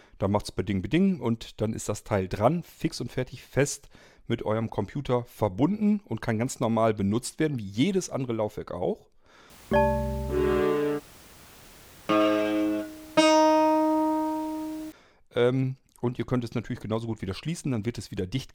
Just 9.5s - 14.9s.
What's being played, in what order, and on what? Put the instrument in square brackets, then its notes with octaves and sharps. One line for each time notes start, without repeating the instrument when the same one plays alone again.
[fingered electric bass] C2 A3 [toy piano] G4 D5 A5
[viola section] D3 G#3 [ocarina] F#4
[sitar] G#2
D#4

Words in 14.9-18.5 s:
Ähm, und ihr könnt es natürlich genauso gut wieder schließen, dann wird es wieder dicht